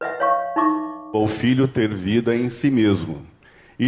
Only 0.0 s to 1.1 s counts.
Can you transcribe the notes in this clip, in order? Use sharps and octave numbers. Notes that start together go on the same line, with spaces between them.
B4 D#5 E5 F#5
C#5 F5 C#6
D#4 E5 C#6 D6